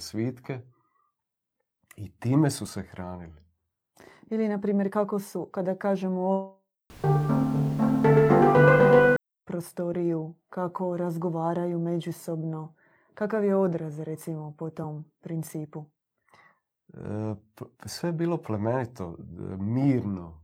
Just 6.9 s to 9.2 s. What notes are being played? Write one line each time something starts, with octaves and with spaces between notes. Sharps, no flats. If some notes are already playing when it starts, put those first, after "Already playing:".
D3 G4
A3 C4
D3
A3 C4
D3 A4
A4
G3 B3 F4
G4
D3 B4
C5
G3 B3 B4
B4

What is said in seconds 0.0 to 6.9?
svitke i time su se hranili. ili na primjer kako su, kada kažemo o